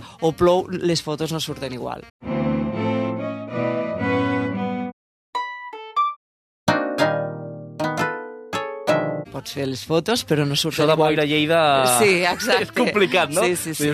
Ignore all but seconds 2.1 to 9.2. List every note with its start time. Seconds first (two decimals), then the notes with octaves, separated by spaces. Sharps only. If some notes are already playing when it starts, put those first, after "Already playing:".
2.24 D2 E3 B3 C4
2.72 A2 E3 F3 C4 A4
3.16 C#4 D#5
3.48 B2 E3 A3 B4 D5 D#5
3.96 F#2 A2 B3 C#4 B4
4.49 G3 B3
5.35 B5
5.73 A4
5.96 D6
6.68 A#3 C4 D4 D#4 F#4 D5
6.98 A#2 D#3 G3 D#4 F5 G#5
7.80 D#3 B3
7.97 F4 A4 B4
8.53 G#4 A4 C#5
8.87 B2 D3 D#3 F3 G#3 E5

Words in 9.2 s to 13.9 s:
Pots fer les fotos, però no surten Això de igual. boira a Lleida... Sí, exacte. És complicat, no? Sí, sí, sí.